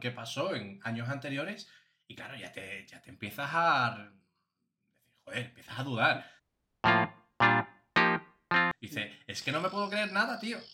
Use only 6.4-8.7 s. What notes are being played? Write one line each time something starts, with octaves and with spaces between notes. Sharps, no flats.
A2 F3 A#3 F4
A#2 G3 D4 F4
F3 A#3 D#4 G4
F3 C4 F4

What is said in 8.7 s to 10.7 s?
Dice, es que no me puedo creer nada, tío.